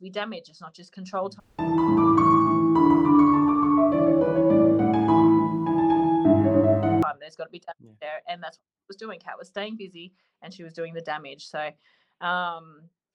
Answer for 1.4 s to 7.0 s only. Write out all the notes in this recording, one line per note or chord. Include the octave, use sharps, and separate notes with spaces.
E3 A5
B5
A2
D6
E3 C#6
E3
D3 B5
B5
D3 D6
C#6
D3 A5
D6
D3 C#6
E5
E3 D5
C#5
E3 B4
C#5
A2 D5
A2 F#5
G#5
E3 B5
E3
E3 G#5
A5
G#5
E3
G#2 E5
C#5
G#2
E5
E3 F#5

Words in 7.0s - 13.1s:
time. There's got to be damage yeah. there, and that's what was doing. Kat was staying busy, and she was doing the damage. So, um,